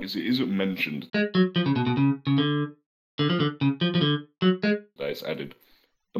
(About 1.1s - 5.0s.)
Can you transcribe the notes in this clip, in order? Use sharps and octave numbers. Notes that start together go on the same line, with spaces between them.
G#3
F#3
F3
C#3
B2
B2
C#3
C#3
D3
D3
F3
D3
C#3
F3
F3
D3
F#3
G#3